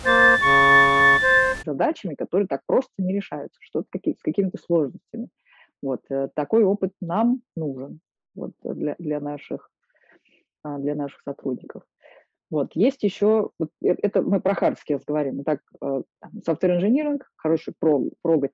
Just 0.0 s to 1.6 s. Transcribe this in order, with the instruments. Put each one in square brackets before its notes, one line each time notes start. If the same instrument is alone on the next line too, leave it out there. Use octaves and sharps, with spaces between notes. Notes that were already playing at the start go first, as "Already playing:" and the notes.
[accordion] A#3 C5 [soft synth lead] A6
[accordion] C#3 C#6
C5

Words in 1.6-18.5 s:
задачами, которые так просто не решаются, что-то какие, с какими-то сложностями. Вот э, такой опыт нам нужен вот, для, для, наших, а, для наших сотрудников. Вот. Есть еще, вот э, это мы про hard skills говорим, так, э, software engineering, хороший прог, прогать